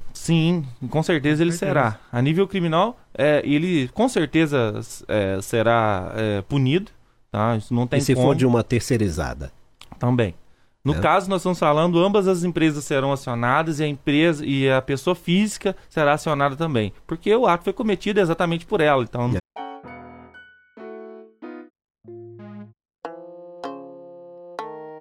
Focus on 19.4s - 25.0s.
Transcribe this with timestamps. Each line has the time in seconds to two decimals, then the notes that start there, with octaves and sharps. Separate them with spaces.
19.56 C#4 A4 F#5 G5 A#5
19.83 E1 B2 B4 F5 C#7
20.34 F#6
20.77 A3 E4 F#4
21.42 B3 D#4 F4
22.04 A2 F4
22.39 G#3
23.05 E3 F3
23.64 C#3 C5
24.59 D#3 A3 A#4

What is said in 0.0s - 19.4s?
Sim, com certeza ele certeza. será. A nível criminal, é, ele com certeza é, será é, punido. Tá? Isso não tem e se como. for de uma terceirizada? Também. No É. caso, nós estamos falando, ambas as empresas serão acionadas e a empresa e a pessoa física será acionada também. Porque o ato foi cometido exatamente por ela, então não É.